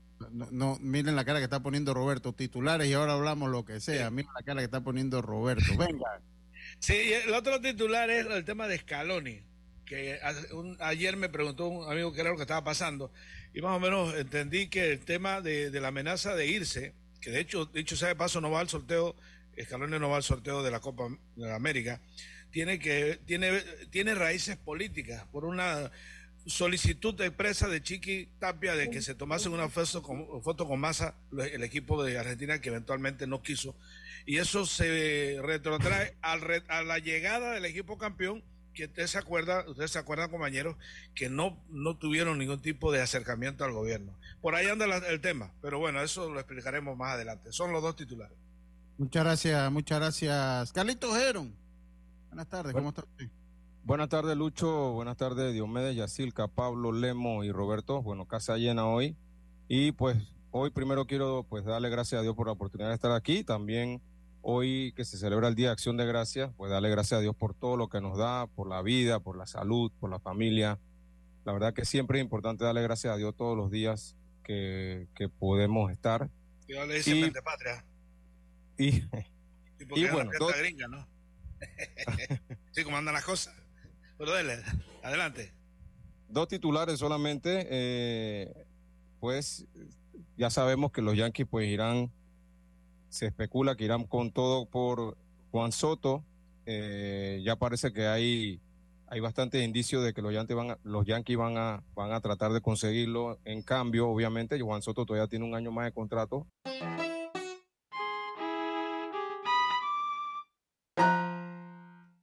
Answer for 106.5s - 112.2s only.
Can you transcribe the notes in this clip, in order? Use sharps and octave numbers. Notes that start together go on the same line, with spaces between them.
C4
E2
E4 E5
F#4
G#4 C6
E4 G#4
G4 G#4
B5 D#6
D6
F3 A#5 F#6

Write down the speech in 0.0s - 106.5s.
no, miren la cara que está poniendo Roberto. Titulares y ahora hablamos lo que sea. Miren la cara que está poniendo Roberto. Venga. Sí, el otro titular es el tema de Scaloni. Que ayer me preguntó un amigo qué era lo que estaba pasando. Y más o menos entendí que el tema de, la amenaza de irse, que de hecho, dicho sea de paso, no va al sorteo, Scaloni no va al sorteo de la Copa de América tiene que tiene tiene raíces políticas por una solicitud expresa de Chiqui Tapia de que se tomasen una foto con, foto con masa el equipo de Argentina que eventualmente no quiso y eso se retrotrae al a la llegada del equipo campeón que usted se acuerda, ustedes se acuerdan compañeros que no no tuvieron ningún tipo de acercamiento al gobierno. Por ahí anda el tema, pero bueno, eso lo explicaremos más adelante. Son los dos titulares. Muchas gracias, muchas gracias. Carlitos Heron. Buenas tardes, ¿cómo está usted? Buenas tardes, Lucho. Buenas tardes, Diomedes, Yacilca, Pablo, Lemo y Roberto. Bueno, casa llena hoy. Y pues hoy primero quiero pues darle gracias a Dios por la oportunidad de estar aquí. También hoy que se celebra el Día de Acción de Gracias, pues darle gracias a Dios por todo lo que nos da, por la vida, por la salud, por la familia. La verdad que siempre es importante darle gracias a Dios todos los días que, podemos estar. Dios le dice patria. Y, y, bueno, gringa, ¿no? sí, como andan las cosas. Pero dale, adelante. Dos titulares solamente. Eh, pues ya sabemos que los Yankees pues irán, se especula que irán con todo por Juan Soto. Eh, ya parece que hay, hay bastantes indicios de que los Yankees van a, los Yankees van a, van a tratar de conseguirlo. En cambio, obviamente, Juan Soto todavía tiene un año más de contrato.